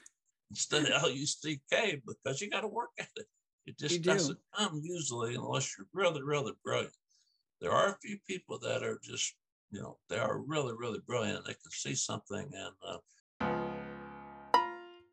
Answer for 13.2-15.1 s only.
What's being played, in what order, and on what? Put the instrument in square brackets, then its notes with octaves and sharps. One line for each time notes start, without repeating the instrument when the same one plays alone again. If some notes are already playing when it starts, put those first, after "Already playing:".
[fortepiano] C#2 F3 B3
[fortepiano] F4 A#5 [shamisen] B5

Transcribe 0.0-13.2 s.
instead of L U C K because you got to work at it. It just doesn't come usually unless you're really, really brilliant. There are a few people that are just you know, they are really, really brilliant. They can see something and uh,